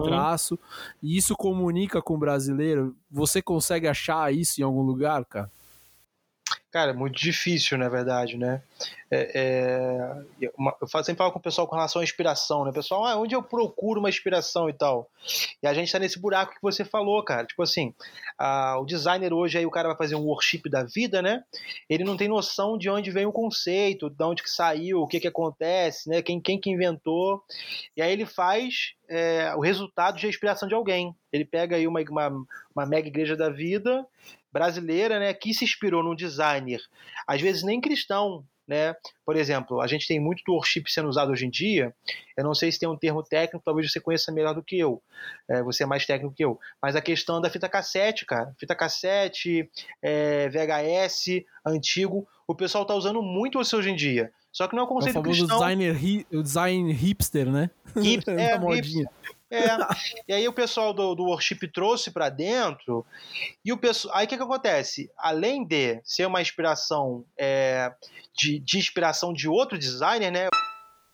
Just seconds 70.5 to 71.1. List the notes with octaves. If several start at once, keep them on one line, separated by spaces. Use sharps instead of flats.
E6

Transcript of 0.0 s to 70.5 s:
traço e isso comunica com o brasileiro. Você consegue achar isso em algum lugar, cara? Cara, é muito difícil, na verdade, né? É, é, eu sempre falo com o pessoal com relação à inspiração, né? Pessoal, ah, onde eu procuro uma inspiração e tal? E a gente tá nesse buraco que você falou, cara. Tipo assim, a, o designer hoje, aí o cara vai fazer um worship da vida, né? Ele não tem noção de onde vem o conceito, de onde que saiu, o que que acontece, né? Quem, quem que inventou. E aí ele faz é, o resultado de inspiração de alguém. Ele pega aí uma, uma, uma mega igreja da vida brasileira, né, que se inspirou num designer, às vezes nem cristão, né? Por exemplo, a gente tem muito do worship sendo usado hoje em dia. Eu não sei se tem um termo técnico, talvez você conheça melhor do que eu. É, você é mais técnico que eu. Mas a questão da fita cassete, cara. Fita cassete, é, VHS, antigo. O pessoal está usando muito isso hoje em dia. Só que não é um conceito é o famoso cristão. Designer, o design hipster, né? Hipster, é, hipster. É, e aí o pessoal do, do worship trouxe para dentro, e o pessoal. Aí o que, que acontece? Além de ser uma inspiração é, de, de inspiração de outro designer, né?